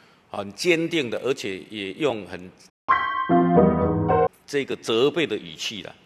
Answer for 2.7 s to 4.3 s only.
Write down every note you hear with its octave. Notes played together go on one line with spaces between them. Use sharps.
C6 C#6 G6 B6
F3 C4 F4
E2 G3 B3 D#5
E2 G#2
A#4 C5 F#5